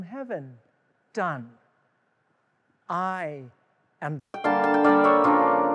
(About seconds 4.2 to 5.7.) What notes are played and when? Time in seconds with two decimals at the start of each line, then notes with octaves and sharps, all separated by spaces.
4.34 G5
4.44 D3 G3 A#3 F5 A5
4.64 A5
4.74 G5
4.84 D3 G3 A#3 D5 F5
5.04 C#5 E5
5.24 C#3 F3 A#3 D4 F4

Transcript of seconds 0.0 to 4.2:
heaven? Done. I am